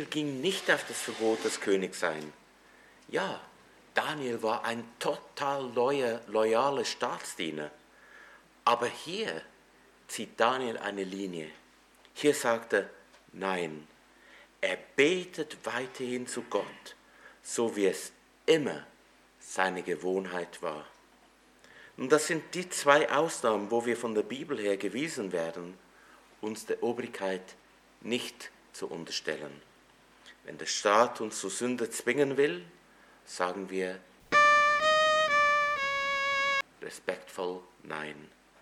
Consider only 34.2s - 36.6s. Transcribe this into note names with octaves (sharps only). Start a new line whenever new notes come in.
D5
D#5
D5
C#5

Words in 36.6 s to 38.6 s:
respektvoll Nein.